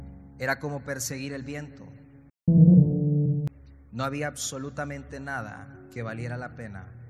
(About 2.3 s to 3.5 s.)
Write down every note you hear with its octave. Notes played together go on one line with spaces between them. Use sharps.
E3
D#3
F3
D3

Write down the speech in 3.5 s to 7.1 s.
No había absolutamente nada que valiera la pena